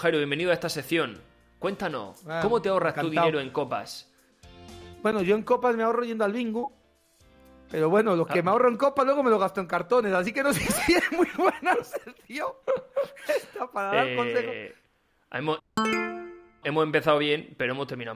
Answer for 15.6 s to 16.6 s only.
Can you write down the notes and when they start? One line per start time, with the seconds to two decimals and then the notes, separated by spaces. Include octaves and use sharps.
15.77 A3
15.85 A4
15.93 F4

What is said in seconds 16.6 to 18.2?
hemos empezado bien, pero hemos terminado